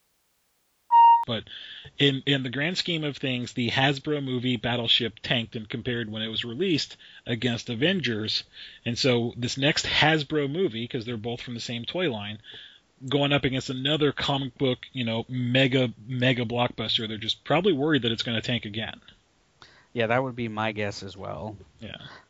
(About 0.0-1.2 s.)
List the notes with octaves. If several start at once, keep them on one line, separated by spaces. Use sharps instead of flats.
A#5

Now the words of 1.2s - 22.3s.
But in in the grand scheme of things, the Hasbro movie Battleship tanked and compared when it was released against Avengers, and so this next Hasbro movie, because they're both from the same toy line, going up against another comic book, you know, mega mega blockbuster, they're just probably worried that it's going to tank again. Yeah, that would be my guess as well. Yeah.